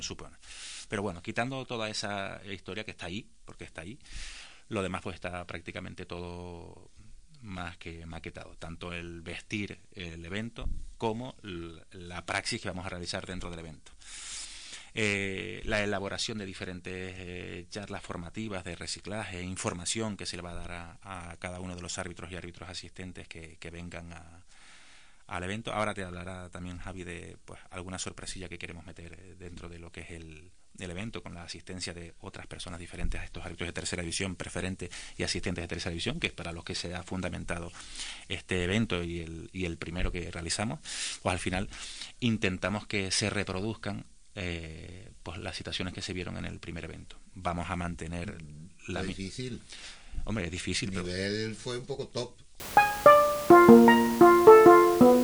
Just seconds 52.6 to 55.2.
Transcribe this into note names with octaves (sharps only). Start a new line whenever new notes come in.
G#5
D5
F4
A#3
A#5
F4
A4
F4
B3